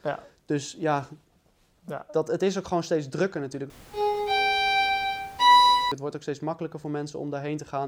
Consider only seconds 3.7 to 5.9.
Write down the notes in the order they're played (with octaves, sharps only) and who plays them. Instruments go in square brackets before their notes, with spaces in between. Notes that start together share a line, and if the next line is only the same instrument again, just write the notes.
[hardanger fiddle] G#4
G5
B5